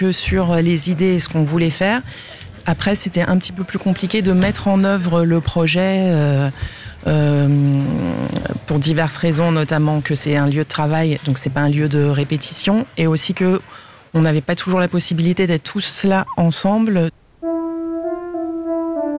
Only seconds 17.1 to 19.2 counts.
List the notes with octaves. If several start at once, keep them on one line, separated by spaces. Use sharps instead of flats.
E4
F4
E4
E4
D4